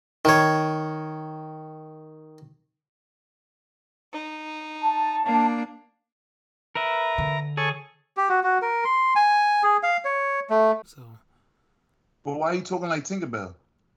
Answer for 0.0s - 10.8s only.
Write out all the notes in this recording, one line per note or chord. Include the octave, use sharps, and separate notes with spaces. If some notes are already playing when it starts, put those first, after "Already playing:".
D#3 C#5
D#4
A5
A#3 D4
A#4 B4 E5 A#5
D3
G#4 A4 C#5 G#5
G4
F#4
F#4
A#4
C6
G#5
G#4
F5
C#5
A3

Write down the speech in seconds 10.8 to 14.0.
So But why are you talking like Tinkerbell?